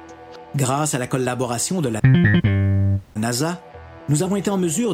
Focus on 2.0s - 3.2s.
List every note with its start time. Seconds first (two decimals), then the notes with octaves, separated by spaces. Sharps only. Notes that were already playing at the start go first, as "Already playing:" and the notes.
2.04 C3
2.14 F3
2.24 G#2
2.34 F3
2.44 G2